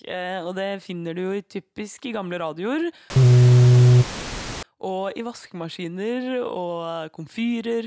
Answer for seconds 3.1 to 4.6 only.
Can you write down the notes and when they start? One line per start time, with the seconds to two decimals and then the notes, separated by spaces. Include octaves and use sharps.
3.16 C3
3.23 B2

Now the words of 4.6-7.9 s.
og i vaskemaskiner og komfyrer.